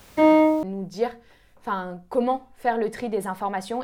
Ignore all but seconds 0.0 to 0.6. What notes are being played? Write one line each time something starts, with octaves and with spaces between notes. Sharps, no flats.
D#4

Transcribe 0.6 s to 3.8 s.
nous dire comment faire le tri des informations.